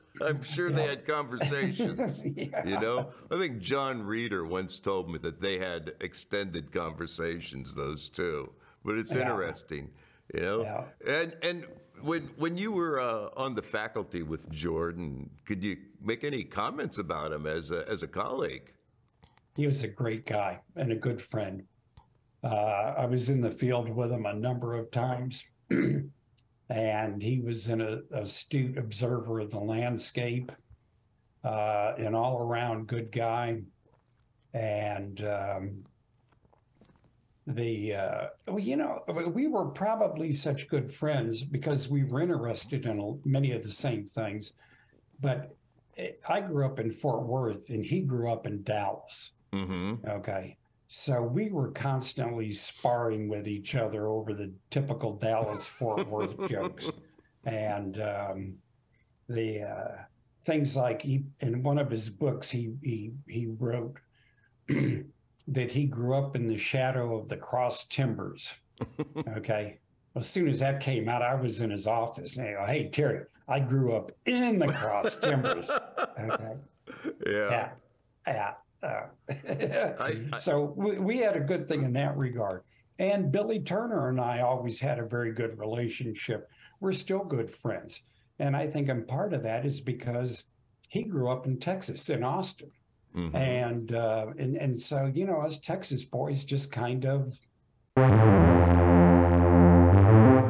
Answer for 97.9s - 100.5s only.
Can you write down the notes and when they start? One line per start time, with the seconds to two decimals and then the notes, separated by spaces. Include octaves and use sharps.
97.97 C3
98.10 G2
98.14 A2
98.29 G2
98.38 E2
98.47 F2
99.92 G2
100.08 A2
100.25 C3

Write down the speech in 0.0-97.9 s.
I'm sure they had conversations. Yeah. You know, I think John Reeder once told me that they had extended conversations, those two. But it's Yeah. interesting. You know, Yeah. and and when when you were uh, on the faculty with Jordan, could you make any comments about him as a, as a colleague? He was a great guy and a good friend. Uh, I was in the field with him a number of times, and he was an a, astute observer of the landscape, uh, an all around good guy. And um, the, uh, well, you know, we were probably such good friends because we were interested in many of the same things. But I grew up in Fort Worth and he grew up in Dallas. Mm-hmm. Okay. So we were constantly sparring with each other over the typical Dallas Fort Worth jokes. And um, the uh, things like he, in one of his books, he, he, he wrote that he grew up in the shadow of the cross timbers. okay. As soon as that came out, I was in his office and I go, Hey, Terry, I grew up in the cross timbers. Okay. Yeah. Yeah. Yeah. Uh, I, I, so we, we had a good thing in that regard. And Billy Turner and I always had a very good relationship. We're still good friends. And I think and part of that is because he grew up in Texas, in Austin. Mhm. And, uh, and and so, you know, us Texas boys just kind of,